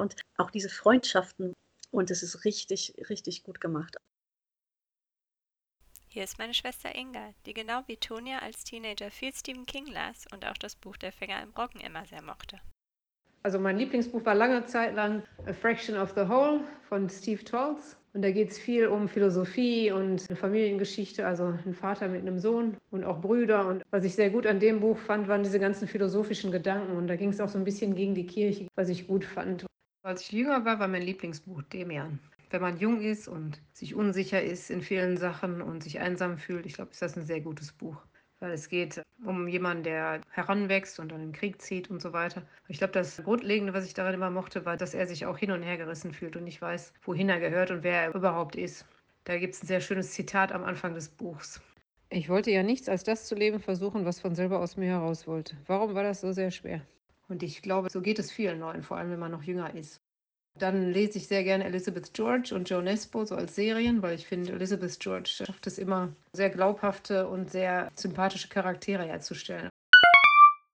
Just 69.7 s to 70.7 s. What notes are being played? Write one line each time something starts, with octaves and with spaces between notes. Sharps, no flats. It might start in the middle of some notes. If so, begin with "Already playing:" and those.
F#6
F5
C#6
D6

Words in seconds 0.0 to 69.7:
Und auch diese Freundschaften. Und es ist richtig, richtig gut gemacht. Hier ist meine Schwester Inga, die genau wie Tonia als Teenager viel Stephen King las und auch das Buch Der Fänger im Roggen immer sehr mochte. Also mein Lieblingsbuch war lange Zeit lang A Fraction of the Whole von Steve Tolls. Und da geht es viel um Philosophie und eine Familiengeschichte, also ein Vater mit einem Sohn und auch Brüder. Und was ich sehr gut an dem Buch fand, waren diese ganzen philosophischen Gedanken. Und da ging es auch so ein bisschen gegen die Kirche, was ich gut fand. Als ich jünger war, war mein Lieblingsbuch Demian. Wenn man jung ist und sich unsicher ist in vielen Sachen und sich einsam fühlt, ich glaube, ist das ein sehr gutes Buch weil es geht um jemanden, der heranwächst und dann in den Krieg zieht und so weiter. Ich glaube, das Grundlegende, was ich daran immer mochte, war, dass er sich auch hin und her gerissen fühlt und nicht weiß, wohin er gehört und wer er überhaupt ist. Da gibt es ein sehr schönes Zitat am Anfang des Buchs. Ich wollte ja nichts als das zu leben versuchen, was von selber aus mir heraus wollte. Warum war das so sehr schwer? Und ich glaube, so geht es vielen Leuten, vor allem wenn man noch jünger ist. Dann lese ich sehr gerne Elizabeth George und Joe Nesbo so als Serien, weil ich finde, Elizabeth George schafft es immer, sehr glaubhafte und sehr sympathische Charaktere herzustellen.